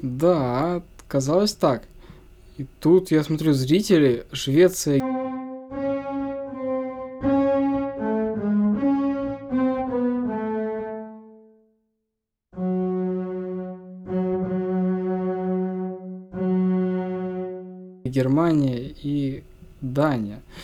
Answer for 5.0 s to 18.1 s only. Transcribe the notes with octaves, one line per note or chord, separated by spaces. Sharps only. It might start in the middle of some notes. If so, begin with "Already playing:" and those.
Already playing: C4
C#4
C4
C#4
A3
G#3
C#4
C4
B3
A3
F#3
F#3
F#3
F#3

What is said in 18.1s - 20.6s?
Германия и Дания.